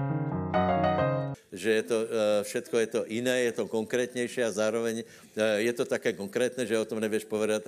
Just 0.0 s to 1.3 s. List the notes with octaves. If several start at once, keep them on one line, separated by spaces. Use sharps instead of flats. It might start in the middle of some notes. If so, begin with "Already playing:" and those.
Already playing: C#3 C5
D#3
F#2
F#2 D#5 F#5
C#5 F5
D#3
D#5 F#5
C#3 C5 D#5